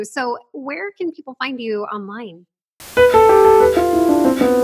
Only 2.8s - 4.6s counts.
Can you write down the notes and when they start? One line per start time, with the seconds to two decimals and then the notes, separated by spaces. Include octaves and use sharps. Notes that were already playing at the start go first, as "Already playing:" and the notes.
2.97 B4
3.14 A4
3.29 G4
3.45 A4
3.60 B4
3.77 F4
3.93 E4
4.09 D4
4.25 C4
4.41 B3